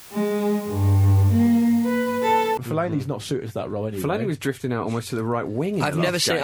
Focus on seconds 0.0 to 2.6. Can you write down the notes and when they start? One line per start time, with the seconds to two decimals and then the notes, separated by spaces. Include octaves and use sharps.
0.12 G#3
0.67 G2
1.32 A#3
1.84 B4
2.22 A4